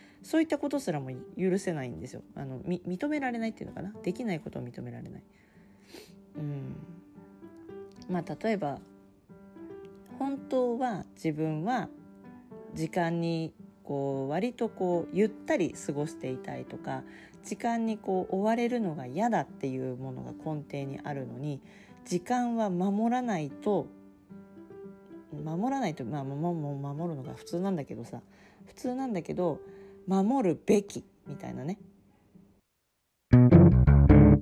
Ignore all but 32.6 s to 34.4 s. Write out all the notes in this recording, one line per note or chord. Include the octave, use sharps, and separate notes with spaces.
B2
F#2 C#3 E3 F3
B1
C#2
C#2 G#2 D3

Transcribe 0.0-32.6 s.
そういったことすらも許せないんですよ。あの認められないっていうのかな？できないことを認められない。うん。まあ例えば当は自分は時間にこう割とこうゆったり過ごしていたいとか時間にこう追われるのが嫌だっていうものが根底にあるのに時間は守らないと守らないとまあ守るのが普通なんだけどさ普通なんだけど守るべきみたいなね。